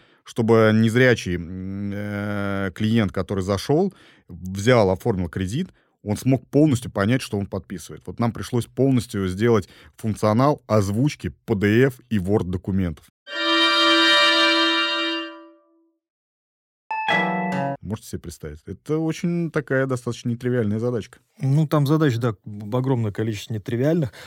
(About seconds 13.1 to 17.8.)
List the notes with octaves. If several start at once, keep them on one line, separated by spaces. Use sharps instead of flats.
E4 D5 F6 G6 A#6
A5
E3 F#3 G3 A#3 E5 G#5
C#3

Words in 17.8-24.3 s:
Можете себе представить? Это очень такая достаточно нетривиальная задачка. Ну, там задач, да, огромное количество нетривиальных.